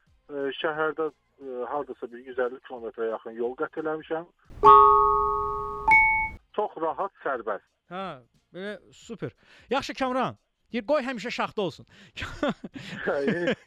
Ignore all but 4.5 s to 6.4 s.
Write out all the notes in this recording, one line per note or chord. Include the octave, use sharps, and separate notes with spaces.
G#4 A5 C#6 D#6
A5 C#7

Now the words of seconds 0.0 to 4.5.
ə, şəhərdə ə, hardasa bir 150 kilometrə yaxın yol qət eləmişəm.